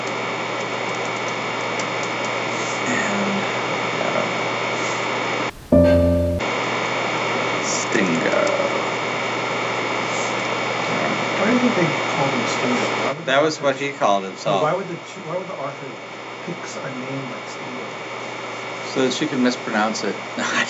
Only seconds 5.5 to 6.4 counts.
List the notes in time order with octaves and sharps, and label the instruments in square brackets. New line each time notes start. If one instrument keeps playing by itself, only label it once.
[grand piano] F2 D5